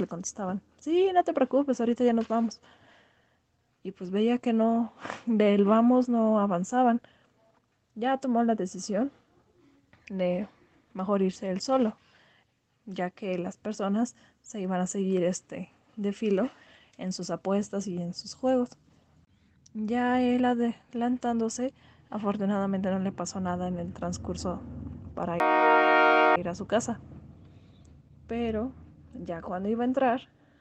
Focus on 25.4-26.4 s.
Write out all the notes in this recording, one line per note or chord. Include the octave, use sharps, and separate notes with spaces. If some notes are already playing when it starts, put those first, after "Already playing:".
Already playing: A#3 D#4 F#4
A#4